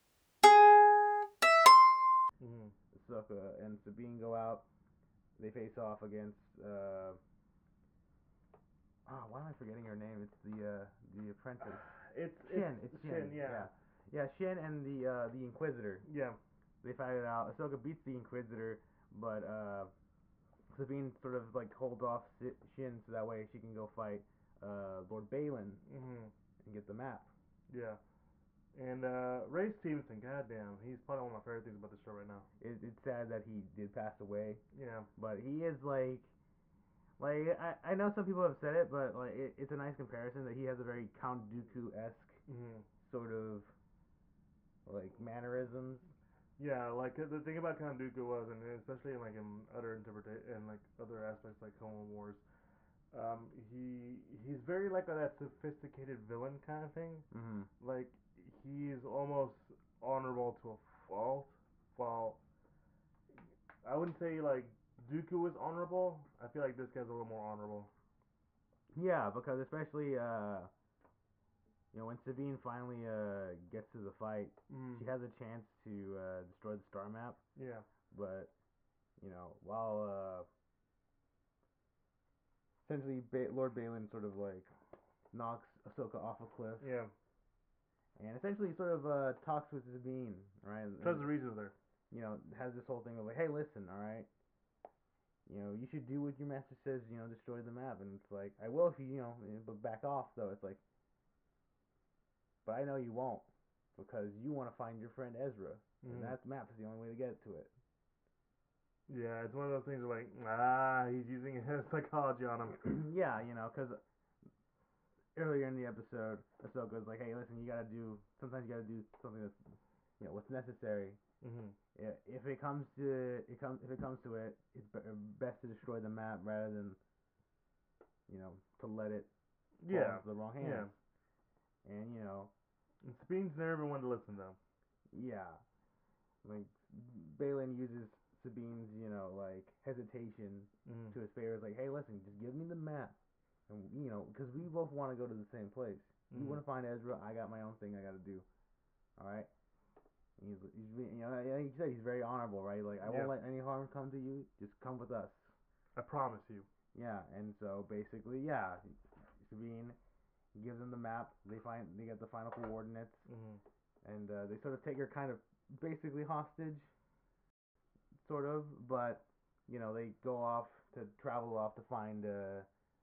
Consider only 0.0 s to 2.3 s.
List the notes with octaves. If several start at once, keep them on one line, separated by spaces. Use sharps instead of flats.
G#4
E5
C6